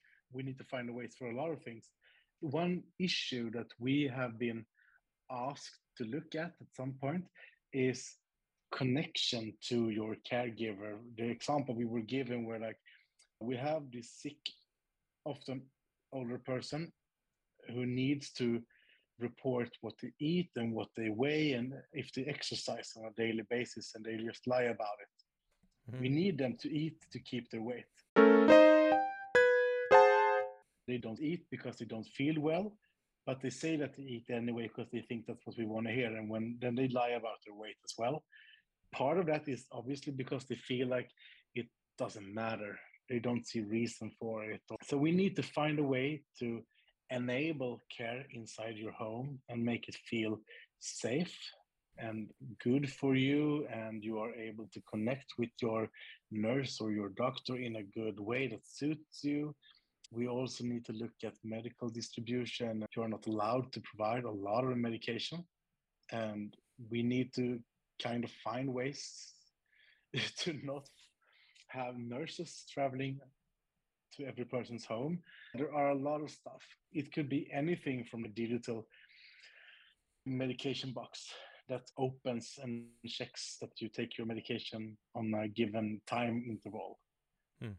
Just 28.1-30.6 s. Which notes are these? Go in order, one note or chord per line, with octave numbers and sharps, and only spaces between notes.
A3 C#4 A4 A#4
D#4 C5 D#5
G5
B4 G#6
G#4 C5 F#5 A5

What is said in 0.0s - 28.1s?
We need to find ways for a lot of things. One issue that we have been asked to look at at some point is connection to your caregiver. The example we were given were like, we have this sick, often older person who needs to report what they eat and what they weigh and if they exercise on a daily basis and they just lie about it. Mm-hmm. We need them to eat to keep their weight.